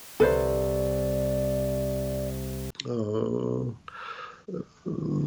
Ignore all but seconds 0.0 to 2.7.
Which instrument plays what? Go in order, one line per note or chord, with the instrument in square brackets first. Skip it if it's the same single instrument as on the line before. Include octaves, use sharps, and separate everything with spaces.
[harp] C2 [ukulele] A4 B4 C5 [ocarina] D5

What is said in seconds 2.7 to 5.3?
uh,